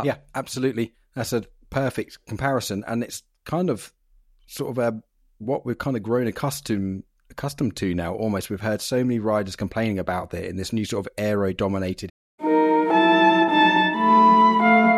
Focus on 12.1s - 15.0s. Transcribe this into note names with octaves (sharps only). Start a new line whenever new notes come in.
D#4 A#4
E4 A5
D#4 A5
A3 B5
A3 F5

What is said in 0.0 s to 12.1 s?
Yeah, absolutely. That's a perfect comparison. And it's kind of sort of a, what we've kind of grown accustomed accustomed to now. Almost, we've heard so many riders complaining about it in this new sort of aero-dominated